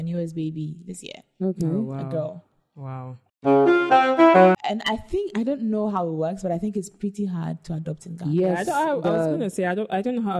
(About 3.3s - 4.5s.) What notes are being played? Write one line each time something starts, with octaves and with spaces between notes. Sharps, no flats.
C#3
F4
C4
E4
F#3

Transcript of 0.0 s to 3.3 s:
newest baby this year, Okay. Oh, wow. a girl. Wow.